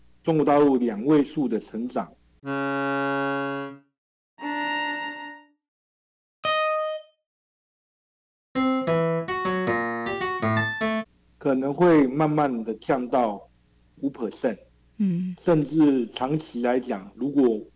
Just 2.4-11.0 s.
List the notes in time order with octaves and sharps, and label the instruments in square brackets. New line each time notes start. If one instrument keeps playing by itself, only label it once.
[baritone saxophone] C#3
[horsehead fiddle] D4 A#5
[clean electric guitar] D#5
[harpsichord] C4
E3
F#4
F#3
A#2
G4
F#4
A2
A5
A3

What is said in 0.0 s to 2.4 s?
中国大陆两位数的成长